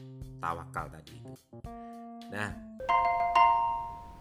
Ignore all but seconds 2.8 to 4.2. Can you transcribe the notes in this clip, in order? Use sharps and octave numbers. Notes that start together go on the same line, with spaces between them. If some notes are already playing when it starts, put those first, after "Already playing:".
Already playing: C5
F5 A#5 C6
F5
F5
F5 A#5 C6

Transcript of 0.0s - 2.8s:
tawakal tadi itu. Nah,